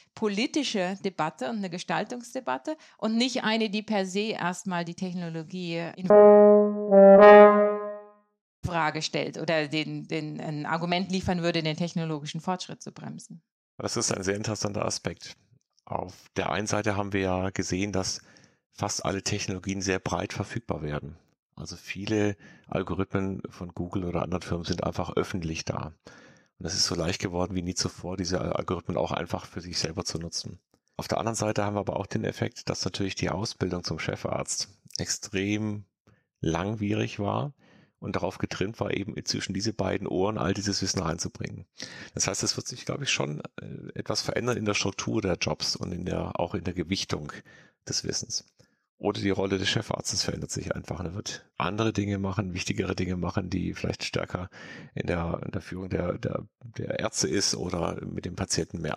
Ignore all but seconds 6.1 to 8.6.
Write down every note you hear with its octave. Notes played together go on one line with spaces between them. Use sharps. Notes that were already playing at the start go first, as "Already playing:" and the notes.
Already playing: G#3
G3
G#3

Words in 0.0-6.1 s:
politische Debatte und eine Gestaltungsdebatte und nicht eine, die per se erstmal die Technologie in